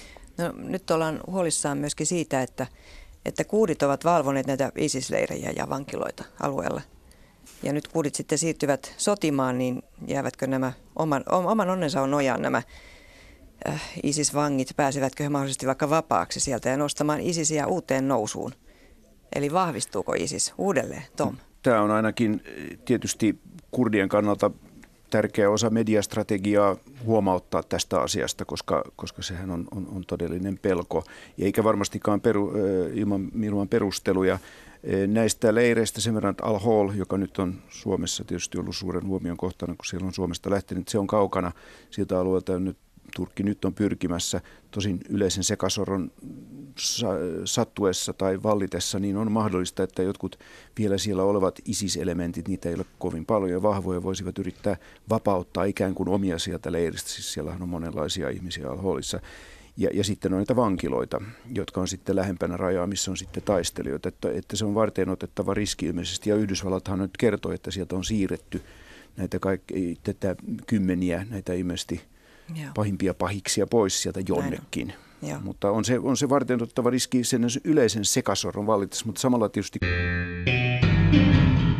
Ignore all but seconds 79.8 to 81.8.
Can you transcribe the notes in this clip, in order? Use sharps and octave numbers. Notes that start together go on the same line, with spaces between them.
F2
B2
G1 E3
G1 F#3 C4 D4
F#1 E2 C3 D#3
D#1 E2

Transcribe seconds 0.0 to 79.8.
No, nyt ollaan huolissaan myöskin siitä, että, että kuudit ovat valvoneet näitä ISIS-leirejä ja vankiloita alueella. Ja nyt kuudit sitten siirtyvät sotimaan, niin jäävätkö nämä oman, oman onnensa on nojaan nämä ISIS-vangit, pääsevätkö he mahdollisesti vaikka vapaaksi sieltä ja nostamaan ISISiä uuteen nousuun? Eli vahvistuuko ISIS uudelleen, Tom? Tämä on ainakin eh, tietysti kurdien kannalta tärkeä osa mediastrategiaa huomauttaa tästä asiasta, koska, koska sehän on, on, on todellinen pelko, eikä varmastikaan peru, eh, ilman, ilman perusteluja. Näistä leireistä sen verran, että Al-Hol, joka nyt on Suomessa tietysti ollut suuren huomion kohtana, kun siellä on Suomesta lähtenyt, se on kaukana siltä alueelta, nyt Turkki nyt on pyrkimässä, tosin yleisen sekasoron sattuessa tai vallitessa, niin on mahdollista, että jotkut vielä siellä olevat ISIS-elementit, niitä ei ole kovin paljon ja vahvoja, voisivat yrittää vapauttaa ikään kuin omia sieltä leiristä. Siis siellä on monenlaisia ihmisiä alhoolissa. Ja, ja sitten on näitä vankiloita, jotka on sitten lähempänä rajaa, missä on sitten taistelijoita. Että, että se on varten otettava riski ilmeisesti. Ja Yhdysvallathan nyt kertoo, että sieltä on siirretty näitä kaikki, tätä kymmeniä, näitä ilmeisesti Joo. pahimpia pahiksia pois sieltä jonnekin. Mutta on se, on se varten ottava riski sen yleisen sekasorron vallitessa, mutta samalla tietysti